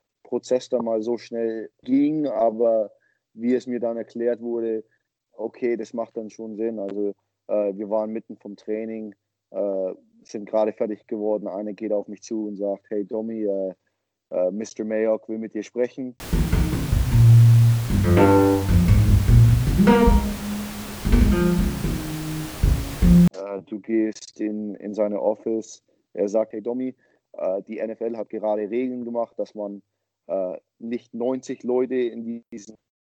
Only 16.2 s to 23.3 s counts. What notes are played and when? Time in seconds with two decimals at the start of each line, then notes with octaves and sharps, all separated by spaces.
16.33 D#3
16.53 D#3
16.73 C#3
16.92 C3
17.12 A#2
17.90 G2
18.04 F2
18.17 G2
18.69 F2
18.88 G#2
19.08 G2
19.28 A#2
19.48 C3
19.67 C#3
19.80 G#3
19.87 A#3
20.06 G#3
21.05 G#3
21.12 A#3
21.21 G#3
21.31 F3
21.58 C#3
21.84 D#3
22.63 C#3
23.02 F3